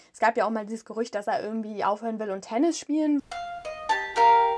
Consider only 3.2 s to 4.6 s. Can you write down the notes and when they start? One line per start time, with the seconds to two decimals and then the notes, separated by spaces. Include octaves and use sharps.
3.32 F5
3.65 D#5
3.89 G4 A5
4.16 G4 A#4 F5